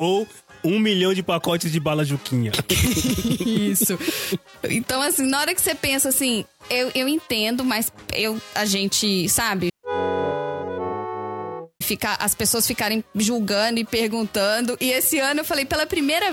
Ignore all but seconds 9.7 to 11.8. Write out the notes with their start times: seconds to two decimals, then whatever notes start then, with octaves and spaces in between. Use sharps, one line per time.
9.86 F#2 G#4 B4
10.17 D3
10.47 F#2
10.66 B4
10.77 G#2 F#4 A4
11.07 G#2
11.38 E3